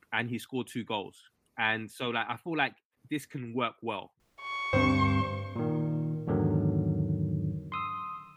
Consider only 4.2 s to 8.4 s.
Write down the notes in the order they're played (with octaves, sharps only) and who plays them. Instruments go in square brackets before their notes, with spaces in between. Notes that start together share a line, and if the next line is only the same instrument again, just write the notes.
[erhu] C#6
[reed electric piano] D2 C4 [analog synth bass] G2 [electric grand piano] C5
[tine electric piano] A#2 D#3
E2 G#2 D3 D#3 F#3
C6 D#6 E6